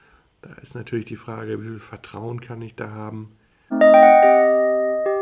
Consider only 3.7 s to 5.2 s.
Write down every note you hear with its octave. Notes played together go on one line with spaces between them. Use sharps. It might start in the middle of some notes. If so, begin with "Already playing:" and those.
Already playing: A3 C4 D#4
D#5
G5
F#5
C4 G4 D#5
G4